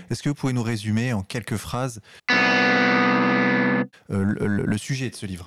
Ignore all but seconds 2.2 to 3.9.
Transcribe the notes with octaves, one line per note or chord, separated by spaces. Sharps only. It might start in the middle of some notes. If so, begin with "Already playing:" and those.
C2 B3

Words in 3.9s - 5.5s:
euh, le, le- le sujet de ce livre?